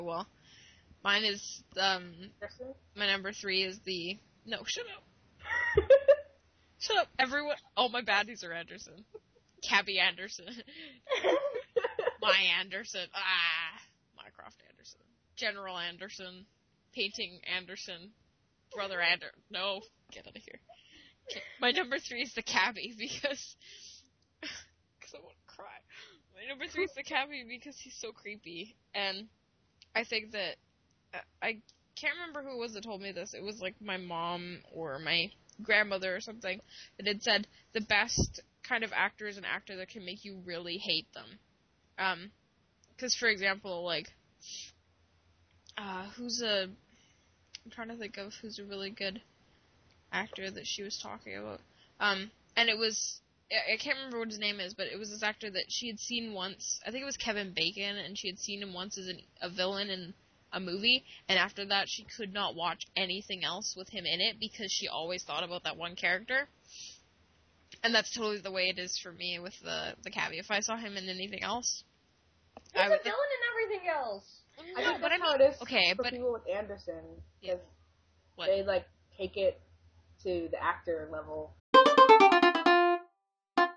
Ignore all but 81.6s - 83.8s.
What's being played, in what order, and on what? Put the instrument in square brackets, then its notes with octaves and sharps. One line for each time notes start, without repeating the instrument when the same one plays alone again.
[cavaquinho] C5
D5
C5
A4
G4
F4
F4
E4
F4
F4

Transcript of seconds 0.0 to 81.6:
Well, Mine is um Anderson? my number three is the no shut up shut up everyone oh my baddies are Anderson, Cabby Anderson, my Anderson ah Mycroft Anderson, General Anderson, Painting Anderson, Brother Ander no get out of here. My number three is the Cabby because because I want to cry. My number three is the Cabby because he's so creepy and I think that uh, I can't remember who it was that told me this. It was like my mom or my grandmother or something that had said the best kind of actor is an actor that can make you really hate them. Um, because for example, like, uh, who's a, I'm trying to think of who's a really good actor that she was talking about. Um, and it was, I can't remember what his name is, but it was this actor that she had seen once. I think it was Kevin Bacon, and she had seen him once as an, a villain in a movie, and after that she could not watch anything else with him in it because she always thought about that one character. And that's totally the way it is for me with the the cabbie. If I saw him in anything else, He's I a would villain in everything else. I no, think but that's I how it is okay, for but people with Anderson. Yeah. Because what? they like take it to the actor level.